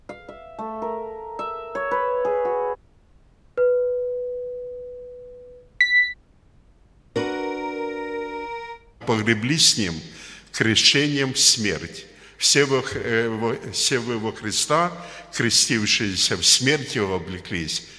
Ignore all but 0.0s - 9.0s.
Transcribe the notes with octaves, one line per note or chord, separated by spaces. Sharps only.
F5
E5
A3
A#4
E5
C#5
B4
G#4
F#4
B4
B6
D4 F#4 A#4 B4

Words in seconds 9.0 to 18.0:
погребли с Ним крещением в смерть. Все вы, э, все вы во Христа, крестившиеся в смерти облеклись,